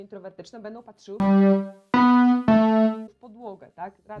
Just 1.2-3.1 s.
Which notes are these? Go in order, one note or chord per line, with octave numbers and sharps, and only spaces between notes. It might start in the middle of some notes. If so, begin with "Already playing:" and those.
Already playing: G3
B3
A3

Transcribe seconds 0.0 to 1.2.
introwertyczne, będą patrzyły